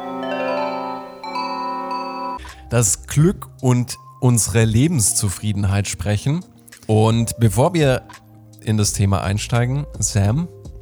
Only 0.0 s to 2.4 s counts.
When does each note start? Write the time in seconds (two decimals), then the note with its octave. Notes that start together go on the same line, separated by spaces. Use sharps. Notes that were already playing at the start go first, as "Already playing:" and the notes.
Already playing: C3 F#3 C4 F#5
0.23 E5
0.31 D5
0.40 C5
0.48 B5
0.57 A5
1.24 A2 F#3 C4 F#4 A5
1.35 B5
1.91 B5